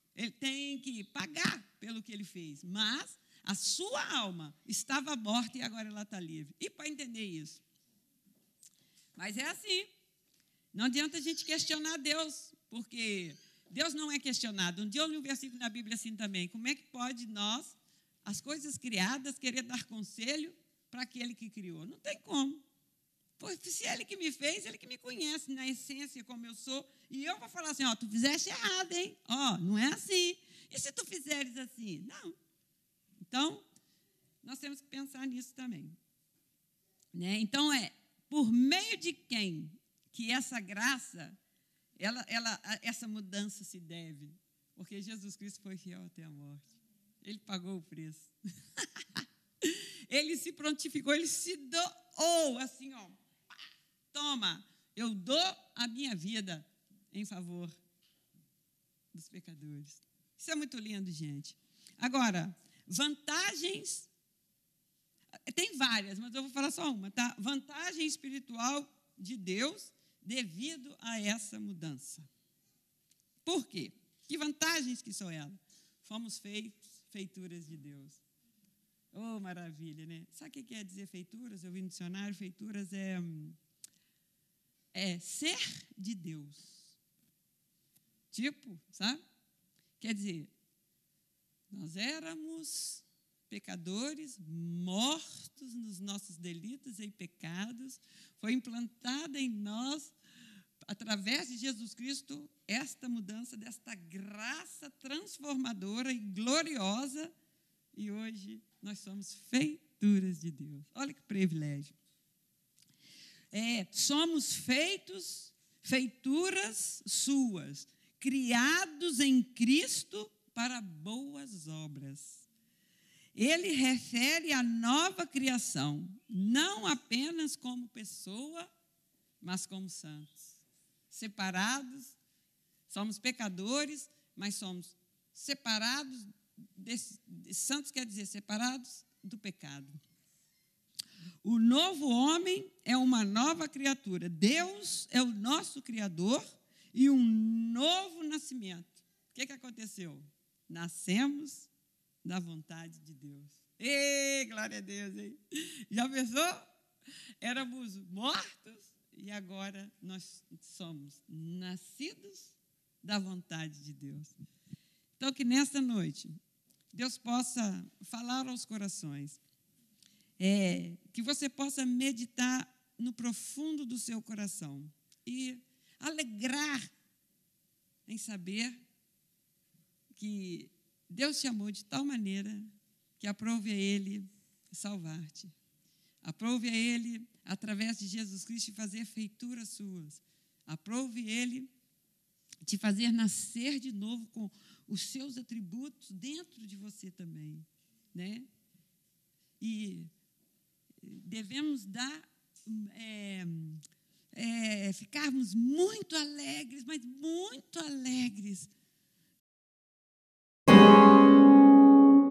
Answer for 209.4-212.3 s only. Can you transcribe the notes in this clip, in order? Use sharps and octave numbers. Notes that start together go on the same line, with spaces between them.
G3 G#3 B3 C#4 C5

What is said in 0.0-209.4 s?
Ele tem que pagar pelo que ele fez. Mas a sua alma estava morta e agora ela está livre. E para entender isso? Mas é assim. Não adianta a gente questionar Deus, porque Deus não é questionado. Um dia eu li um versículo na Bíblia assim também. Como é que pode nós, as coisas criadas, querer dar conselho para aquele que criou? Não tem como. Porque se ele que me fez, ele que me conhece na essência como eu sou, e eu vou falar assim, ó, tu fizeste errado, hein? Ó, não é assim. E se tu fizeres assim? Não. Então, nós temos que pensar nisso também. Né? Então, é por meio de quem que essa graça, ela, ela, essa mudança se deve. Porque Jesus Cristo foi fiel até a morte. Ele pagou o preço. ele se prontificou, ele se doou, assim, ó. Toma, eu dou a minha vida em favor dos pecadores. Isso é muito lindo, gente. Agora, vantagens. Tem várias, mas eu vou falar só uma, tá? Vantagem espiritual de Deus devido a essa mudança. Por quê? Que vantagens que são elas? Fomos feitos, feituras de Deus. Oh, maravilha, né? Sabe o que quer dizer feituras? Eu vi no dicionário, feituras é, é ser de Deus. Tipo, sabe? Quer dizer, nós éramos pecadores, mortos nos nossos delitos e pecados, foi implantada em nós, através de Jesus Cristo, esta mudança, desta graça transformadora e gloriosa, e hoje nós somos feituras de Deus. Olha que privilégio. É, somos feitos, feituras suas, criados em Cristo para boas obras. Ele refere a nova criação, não apenas como pessoa, mas como santos. Separados, somos pecadores, mas somos separados, desse, santos quer dizer separados do pecado. O novo homem é uma nova criatura. Deus é o nosso Criador e um novo nascimento. O que, que aconteceu? Nascemos da vontade de Deus. Ei, glória a Deus, hein? Já pensou? Éramos mortos e agora nós somos nascidos da vontade de Deus. Então, que nesta noite Deus possa falar aos corações, é, que você possa meditar no profundo do seu coração e alegrar em saber que Deus te amou de tal maneira que aprove a Ele salvar-te. Aprove a Ele, através de Jesus Cristo, fazer feituras suas. Aprove Ele te fazer nascer de novo com os seus atributos dentro de você também, né? E devemos dar, é, é, ficarmos muito alegres, mas muito alegres